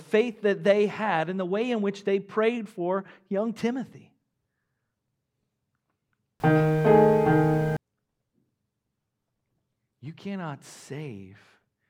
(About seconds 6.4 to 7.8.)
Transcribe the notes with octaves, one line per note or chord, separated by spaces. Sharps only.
D#3
A3 D#4 G#4
D#3